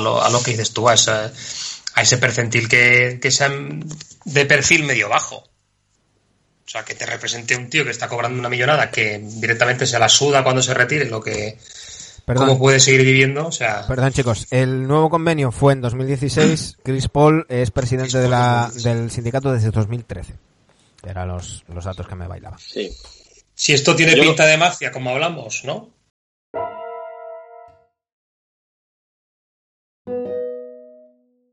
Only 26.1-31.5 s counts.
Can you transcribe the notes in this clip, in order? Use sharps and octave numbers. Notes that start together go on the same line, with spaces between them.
A#4 E5 F5 B5
B3
D#5